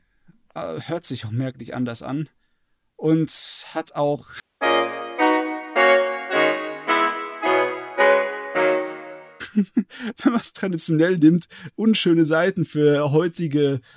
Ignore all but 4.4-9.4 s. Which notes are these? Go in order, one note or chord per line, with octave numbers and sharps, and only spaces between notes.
A#2 A#3 C#4 G#4 D#5
B3 D#4 F#4
A#3 C#4 F#4 C#5
D#3 G#3 C#4 F#4 C#5
G#3 B3 E4
B2 F#3 B3 E4 G#4
G#3 C#4 F#4 B4
D#3 F#3 A#3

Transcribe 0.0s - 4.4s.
hört sich auch merklich anders an. Und hat auch,